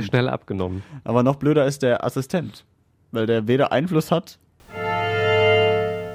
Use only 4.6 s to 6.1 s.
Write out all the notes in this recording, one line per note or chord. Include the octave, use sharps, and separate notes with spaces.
G#2 B2 F3 A4 D#5 F5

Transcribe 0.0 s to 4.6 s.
schnell abgenommen. Aber noch blöder ist der Assistent, weil der weder Einfluss hat,